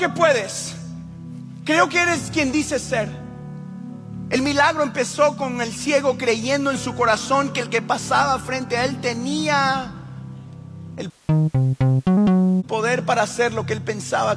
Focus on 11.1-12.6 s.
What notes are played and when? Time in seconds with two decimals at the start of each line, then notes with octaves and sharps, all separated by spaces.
11.29 D#3
11.55 C3
11.81 C3
12.07 F#3
12.17 G#3
12.27 F#3